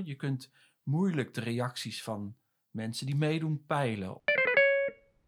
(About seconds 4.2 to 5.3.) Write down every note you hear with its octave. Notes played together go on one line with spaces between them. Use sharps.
D5
C5
B4
C#5